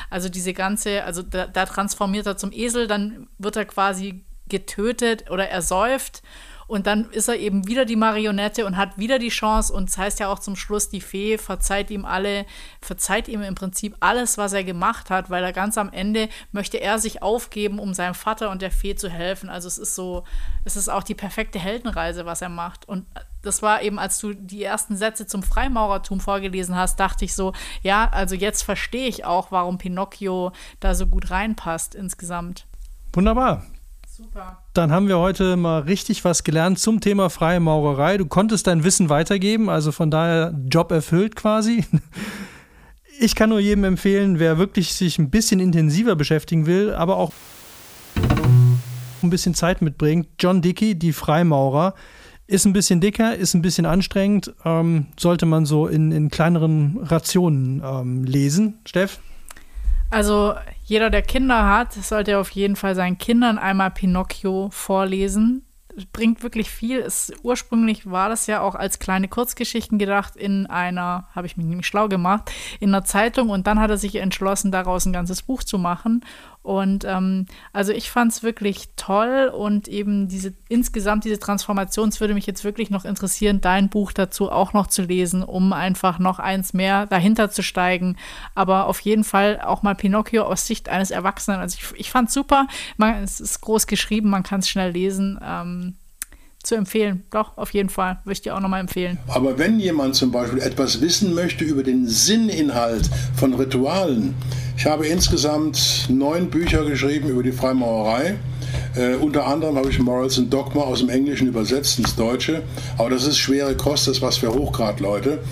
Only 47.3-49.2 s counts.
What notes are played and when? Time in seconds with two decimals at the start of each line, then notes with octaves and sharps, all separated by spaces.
48.16 F2
48.23 B2
48.30 D3
48.37 D#3
48.43 B2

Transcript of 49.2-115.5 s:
ein bisschen Zeit mitbringt. John Dickey, die Freimaurer, ist ein bisschen dicker, ist ein bisschen anstrengend, ähm, sollte man so in, in kleineren Rationen ähm, lesen. Steff? Also jeder, der Kinder hat, sollte auf jeden Fall seinen Kindern einmal Pinocchio vorlesen bringt wirklich viel. Es, ursprünglich war das ja auch als kleine Kurzgeschichten gedacht in einer, habe ich mich nämlich schlau gemacht, in einer Zeitung und dann hat er sich entschlossen, daraus ein ganzes Buch zu machen. Und ähm, also ich fand es wirklich toll und eben diese insgesamt diese Transformation, es würde mich jetzt wirklich noch interessieren, dein Buch dazu auch noch zu lesen, um einfach noch eins mehr dahinter zu steigen. Aber auf jeden Fall auch mal Pinocchio aus Sicht eines Erwachsenen. Also ich, ich fand es super. Man, es ist groß geschrieben, man kann es schnell lesen. Ähm, zu empfehlen. Doch, auf jeden Fall. Würde ich dir auch nochmal empfehlen. Aber wenn jemand zum Beispiel etwas wissen möchte über den Sinninhalt von Ritualen, ich habe insgesamt neun Bücher geschrieben über die Freimaurerei. Äh, unter anderem habe ich Morals and Dogma aus dem Englischen übersetzt ins Deutsche. Aber das ist schwere Kost, das ist was für Hochgrad-Leute.